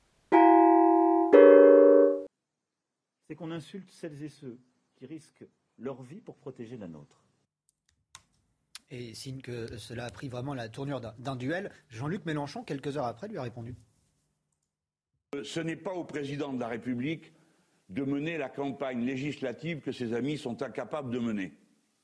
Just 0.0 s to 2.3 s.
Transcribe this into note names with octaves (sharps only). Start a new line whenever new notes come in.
E4 F#4 F5 G#5 A#5
D4 G4 G#4 A#4 B4 C#5